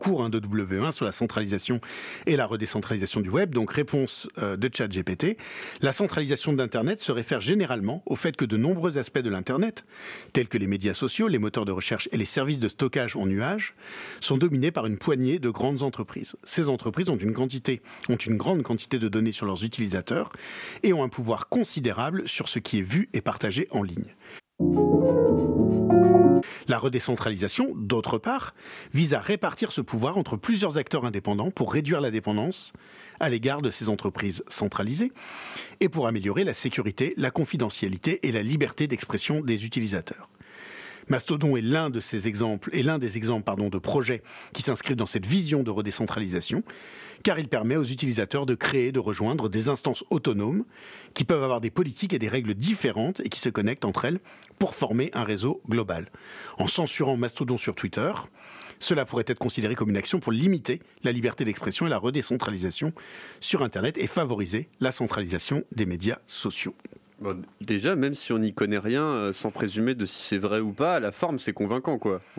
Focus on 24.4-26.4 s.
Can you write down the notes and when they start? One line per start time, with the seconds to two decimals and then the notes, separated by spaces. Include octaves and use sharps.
24.59 F2 D3 F3
24.76 G#4
24.92 G2 E3 A4
25.01 C5
25.08 B4
25.17 A#4
25.25 E2 C3 D#3 A4
25.57 A2 F#3
25.90 A2 F#3 F4
26.03 F#4
26.14 F4
26.23 C#3 F#3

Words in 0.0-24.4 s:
cours hein, de W1 sur la centralisation et la redécentralisation du web. Donc, réponse de ChatGPT. La centralisation d'Internet se réfère généralement au fait que de nombreux nombreux aspects de l'Internet, tels que les médias sociaux, les moteurs de recherche et les services de stockage en nuage, sont dominés par une poignée de grandes entreprises. Ces entreprises ont une quantité, ont une grande quantité de données sur leurs utilisateurs et ont un pouvoir considérable sur ce qui est vu et partagé en ligne.